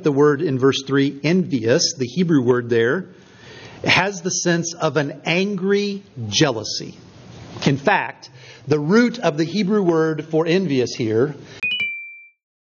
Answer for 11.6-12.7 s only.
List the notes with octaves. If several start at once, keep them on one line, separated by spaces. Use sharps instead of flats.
D#7
F#7
D7